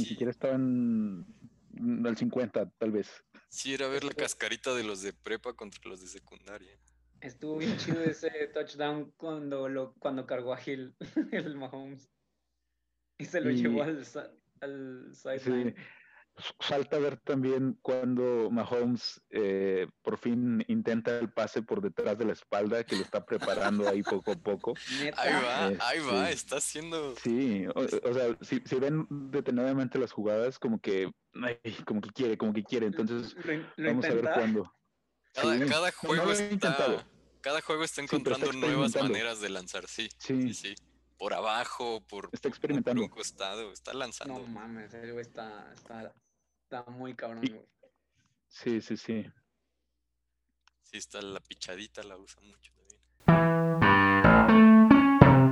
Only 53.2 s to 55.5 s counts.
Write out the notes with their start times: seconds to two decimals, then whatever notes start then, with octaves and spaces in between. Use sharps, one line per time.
53.28 E3
53.82 G2
54.24 A1
54.48 A3
54.91 C#4
55.21 C3